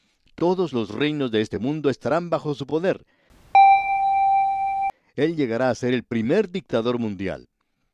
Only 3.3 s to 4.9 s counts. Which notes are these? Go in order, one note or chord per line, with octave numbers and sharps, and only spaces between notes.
G5